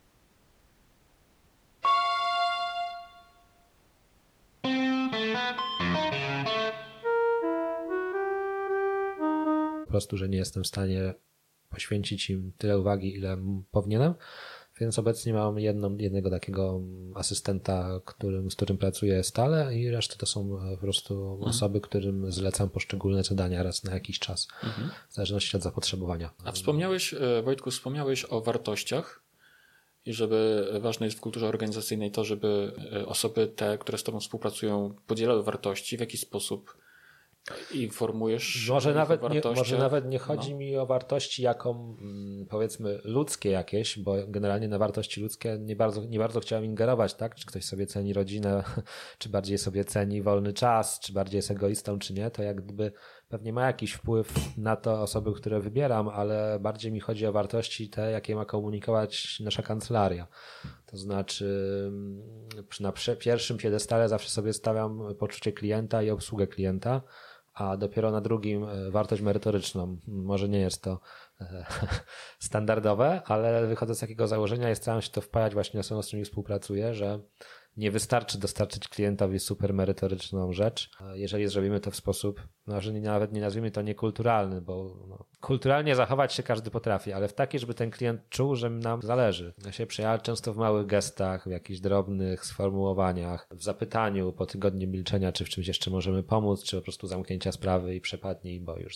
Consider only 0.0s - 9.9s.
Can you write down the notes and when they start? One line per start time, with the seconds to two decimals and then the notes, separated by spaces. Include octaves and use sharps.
1.85 F5 C#6
4.65 C4
5.13 A3
5.34 B3
5.58 C6
5.80 F2
5.94 D#4
6.12 C#3
6.46 A3
7.05 A#4
7.43 E4
7.88 F#4
8.14 G4
8.69 G4
9.20 D#4
9.46 D#4